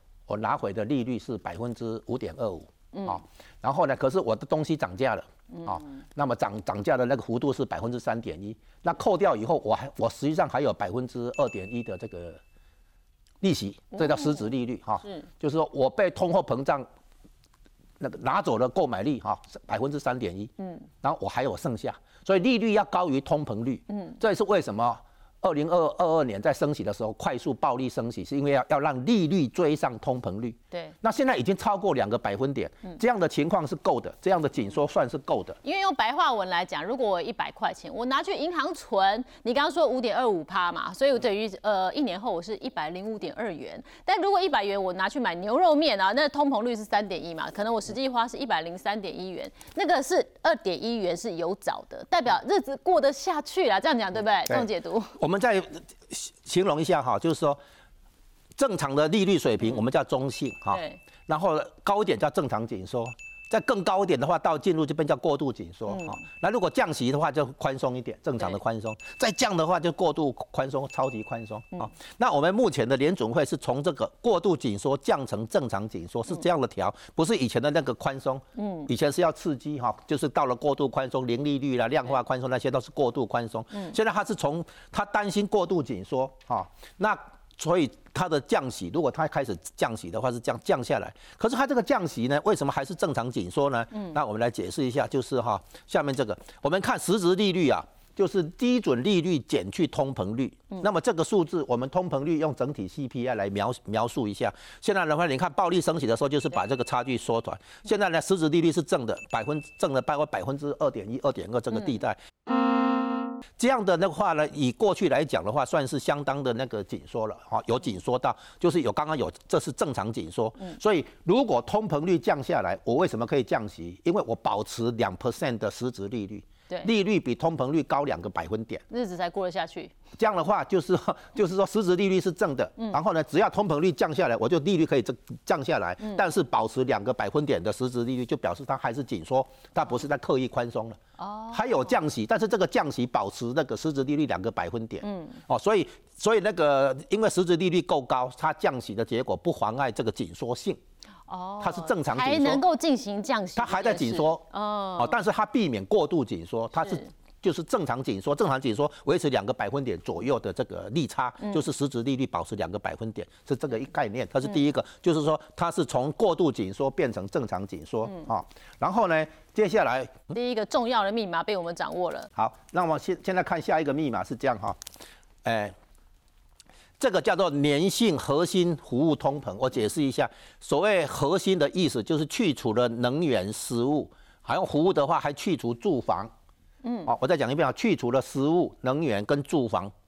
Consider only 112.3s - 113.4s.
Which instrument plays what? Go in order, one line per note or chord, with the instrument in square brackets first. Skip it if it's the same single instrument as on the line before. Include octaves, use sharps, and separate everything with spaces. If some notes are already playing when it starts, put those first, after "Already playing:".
[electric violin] A#3 C4